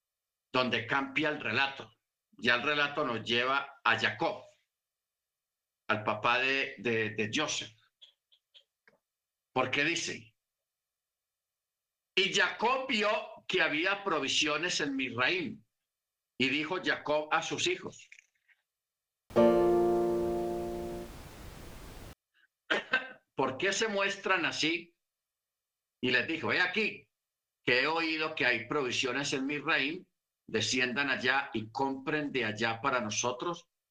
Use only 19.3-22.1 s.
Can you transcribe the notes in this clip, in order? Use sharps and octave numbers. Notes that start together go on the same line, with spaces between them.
F3 A#3 F4 A4 D5